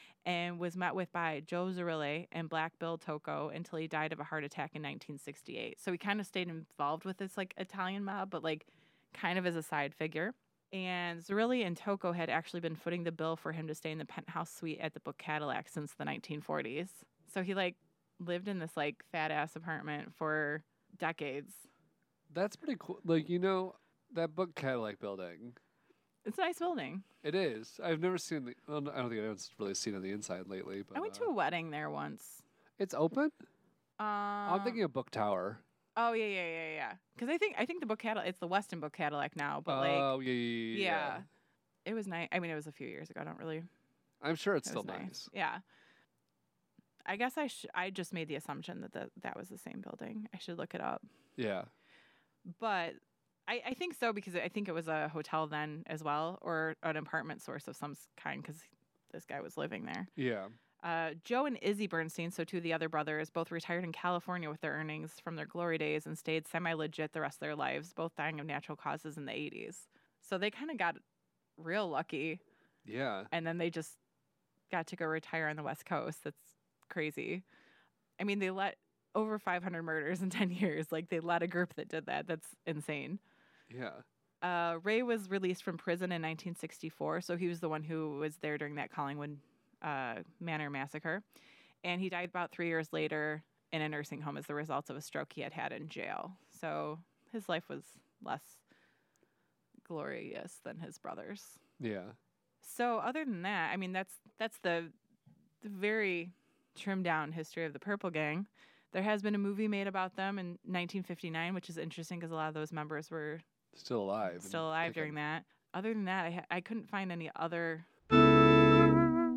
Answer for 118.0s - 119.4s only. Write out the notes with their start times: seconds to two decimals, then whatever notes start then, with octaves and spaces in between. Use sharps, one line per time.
118.12 C#2 B3 E4 A4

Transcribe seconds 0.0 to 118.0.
and was met with by Joe Zerilli and Black Bill Tocco until he died of a heart attack in 1968. So he kind of stayed involved with this like Italian mob, but like kind of as a side figure. And Zerilli and Tocco had actually been footing the bill for him to stay in the penthouse suite at the Book Cadillac since the 1940s. So he like lived in this like fat ass apartment for decades. That's pretty cool. Like, you know, that book Cadillac building. It's a nice building. It is. I've never seen the. Well, I don't think anyone's really seen on the inside lately. But I went uh, to a wedding there once. It's open. Um, I'm thinking of Book Tower. Oh yeah, yeah, yeah, yeah. Because I think I think the book Cadillac. It's the Westin Book Cadillac now, but like oh yeah, yeah, yeah, yeah. yeah. it was nice. I mean, it was a few years ago. I don't really. I'm sure it's It still was nice. Yeah. I guess I sh- I just made the assumption that the, that was the same building. I should look it up. Yeah. But I, I think so because I think it was a hotel then as well, or an apartment source of some kind because this guy was living there. Yeah. Uh, Joe and Izzy Bernstein, so two of the other brothers, both retired in California with their earnings from their glory days and stayed semi legit the rest of their lives, both dying of natural causes in the 80s. So they kind of got real lucky Yeah. and then they just got to go retire on the West Coast. That's crazy. I mean, they let over 500 murders in 10 years. Like, they let a group that did that. That's insane. Yeah. Uh, Ray was released from prison in 1964, so he was the one who was there during that Collingwood uh, Manor massacre, and he died about three years later in a nursing home as the result of a stroke he had had in jail. So his life was less glorious than his brother's. Yeah. So other than that, I mean that's that's the, the very trimmed down history of the Purple Gang. There has been a movie made about them in 1959, which is interesting because a lot of those members were Still alive. still alive during that. Other than that, I, ha- I couldn't find any other.